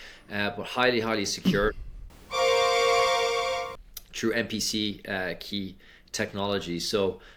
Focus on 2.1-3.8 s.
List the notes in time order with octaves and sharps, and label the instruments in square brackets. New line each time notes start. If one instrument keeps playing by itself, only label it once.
[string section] A#4 C5 F5 C#6 D6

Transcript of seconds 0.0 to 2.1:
uh, but highly highly secure